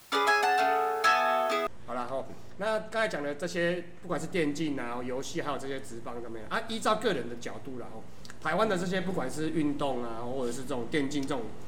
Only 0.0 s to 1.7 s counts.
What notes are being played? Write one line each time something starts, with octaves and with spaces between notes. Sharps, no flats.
C#4 G#4 B4 D5
E5 G#5
F#5 A5
A3 C#4 G#4
B3 F#4 A4 E5 G#5
B3 E4 G#4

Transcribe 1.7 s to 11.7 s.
好了哈，那刚才讲的这些，不管是电竞啊、游戏，还有这些职棒上面啊，依照个人的角度啦，哦，台湾的这些不管是运动啊，或者是这种电竞这种